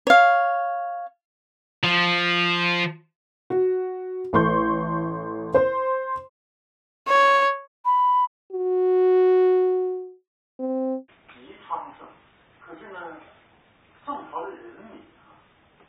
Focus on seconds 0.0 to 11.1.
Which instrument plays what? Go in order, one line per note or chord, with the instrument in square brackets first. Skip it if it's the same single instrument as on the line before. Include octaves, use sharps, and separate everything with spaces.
[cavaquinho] C#5 F5
[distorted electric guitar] F3
[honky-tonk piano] F#4
A1 A3 C6 C#6 G6
C5 C6
[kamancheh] C#5
[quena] B5
[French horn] F#4
C4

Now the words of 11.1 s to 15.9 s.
极昌盛，可是呢，宋朝的人民啊，